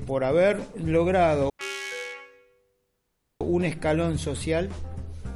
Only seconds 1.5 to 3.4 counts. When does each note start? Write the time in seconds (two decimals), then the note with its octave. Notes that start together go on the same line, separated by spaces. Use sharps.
1.60 C#4 G4
1.91 B4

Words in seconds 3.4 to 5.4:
un escalón social